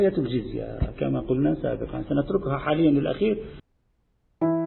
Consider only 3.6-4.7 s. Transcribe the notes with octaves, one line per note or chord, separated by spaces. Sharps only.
E3 E4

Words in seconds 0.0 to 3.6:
آية الجزية. كما قلنا سابقا سنتركها حاليا للأخير